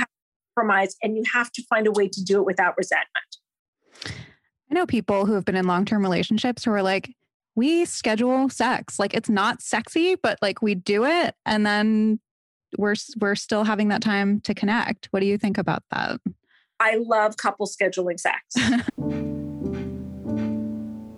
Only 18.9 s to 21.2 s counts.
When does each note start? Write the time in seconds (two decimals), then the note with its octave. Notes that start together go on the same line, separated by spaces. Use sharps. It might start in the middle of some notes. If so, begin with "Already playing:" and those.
18.98 E2 D3 A3 D4
19.61 E2 C3 G3
20.25 A2 A3 D4